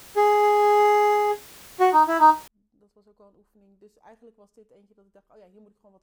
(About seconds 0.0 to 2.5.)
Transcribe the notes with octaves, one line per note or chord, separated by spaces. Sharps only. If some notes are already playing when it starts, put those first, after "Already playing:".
G#4
F#4
D#4
E4
D#4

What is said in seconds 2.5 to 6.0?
dat was ook wel een oefening. Dus eigenlijk was dit eentje dat ik dacht, oh ja, hier moet ik gewoon wat